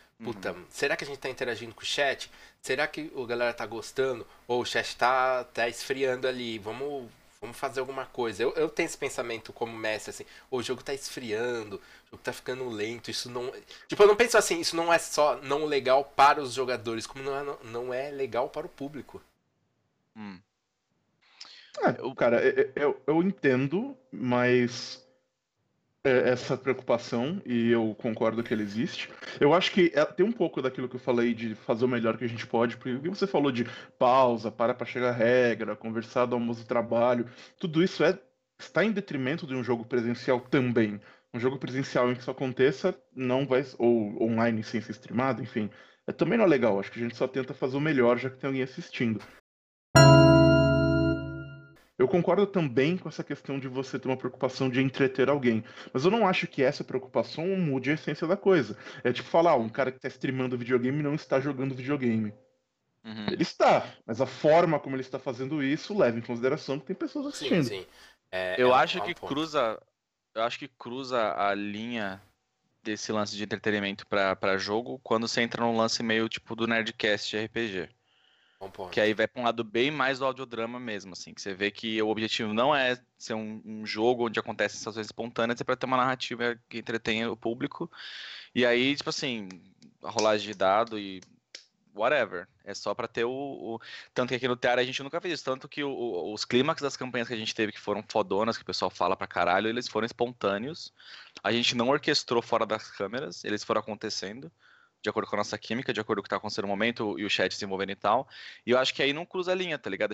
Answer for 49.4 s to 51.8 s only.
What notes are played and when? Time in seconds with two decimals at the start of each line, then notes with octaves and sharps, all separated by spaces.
49.95 D#2 C#3 E4 F6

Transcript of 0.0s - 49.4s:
puta, uhum. será que a gente tá interagindo com o chat? Será que o galera tá gostando? Ou o chat tá, tá esfriando ali? Vamos Vamos fazer alguma coisa. Eu, eu tenho esse pensamento como mestre, assim, o jogo tá esfriando, o jogo tá ficando lento, isso não. Tipo, eu não penso assim, isso não é só não legal para os jogadores, como não é, não é legal para o público. Hum. É, eu, cara, eu, eu, eu entendo, mas é, essa preocupação e eu concordo que ela existe. Eu acho que é, tem um pouco daquilo que eu falei de fazer o melhor que a gente pode, porque você falou de pausa, para para chegar a regra, conversar do almoço do trabalho, tudo isso é está em detrimento de um jogo presencial também. Um jogo presencial em que isso aconteça não vai ou online sem ser streamado, enfim, é também não é legal. Acho que a gente só tenta fazer o melhor já que tem alguém assistindo.